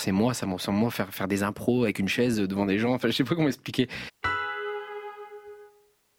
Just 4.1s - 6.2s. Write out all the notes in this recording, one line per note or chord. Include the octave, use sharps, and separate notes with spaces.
G#4 B4 E6 B6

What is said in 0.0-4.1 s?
c'est moi, ça me ressemble moi, faire, faire des impros avec une chaise devant des gens, enfin, je sais pas comment expliquer.